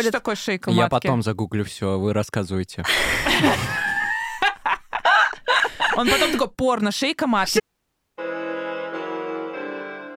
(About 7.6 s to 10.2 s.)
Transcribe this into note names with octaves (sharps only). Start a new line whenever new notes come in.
E3 G#3 C#4 B4 C5
E3 F#3 G#3 A#3 C5
D3 G3 E4 C5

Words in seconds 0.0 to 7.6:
выходит. что такое шейка Я матки? потом загуглю все, вы рассказывайте. Он потом такой, порно, шейка матки.